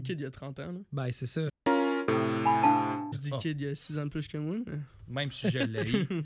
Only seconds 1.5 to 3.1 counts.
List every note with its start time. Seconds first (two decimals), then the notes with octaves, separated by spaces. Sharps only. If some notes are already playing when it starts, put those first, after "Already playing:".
1.66 C#4 E4 F4 A#4
2.08 A2 C3 A4
2.46 G#5 B5
2.63 D4 F5 A5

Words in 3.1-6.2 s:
Je dis ah. kid, il a 6 ans de plus que moi. Même si je l'ai.